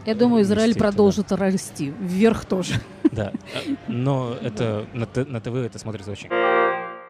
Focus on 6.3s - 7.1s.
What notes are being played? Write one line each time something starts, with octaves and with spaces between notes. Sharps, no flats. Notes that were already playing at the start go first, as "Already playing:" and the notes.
Already playing: A#2 F3 A#3
G4